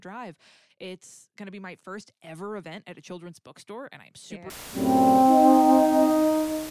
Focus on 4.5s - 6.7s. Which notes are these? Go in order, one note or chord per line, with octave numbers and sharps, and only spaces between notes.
F#2 A2 G3 C4
D#4